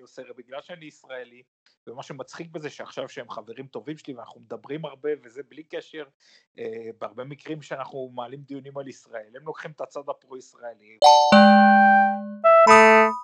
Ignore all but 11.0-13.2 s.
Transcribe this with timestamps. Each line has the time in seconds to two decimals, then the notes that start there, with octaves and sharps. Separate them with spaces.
11.02 D5 F#5 A5
11.32 G#3 D5 G5
12.44 E5
12.67 A3 B5 D#6